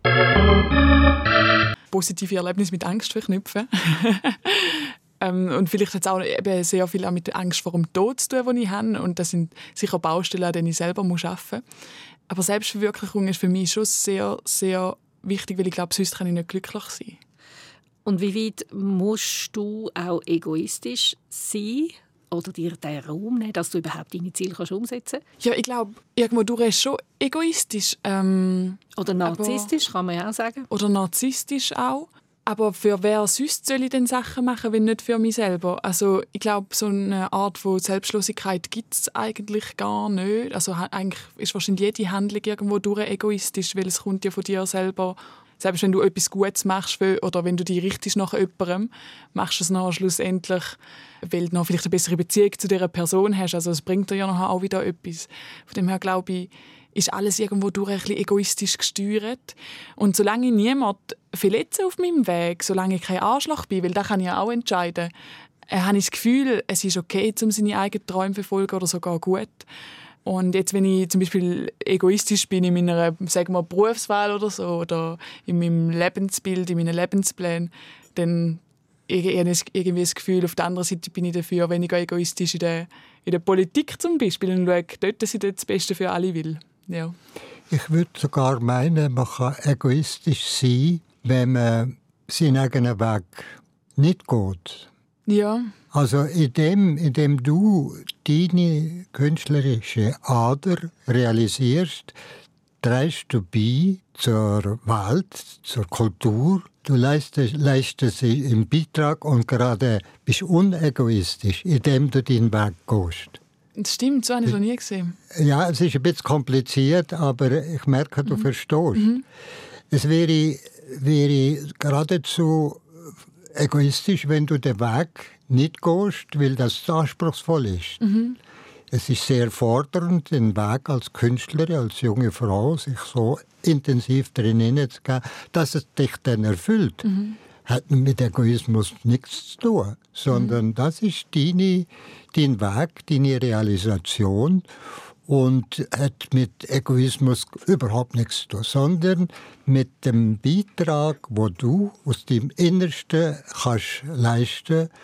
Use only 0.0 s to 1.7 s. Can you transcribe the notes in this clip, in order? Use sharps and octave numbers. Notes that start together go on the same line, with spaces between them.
B2 A4 C#5 F5 G#6
D#2 G3 G#4 C6
D2 C#4 D5 D#6
A2 D5 E5 E6 F6 G6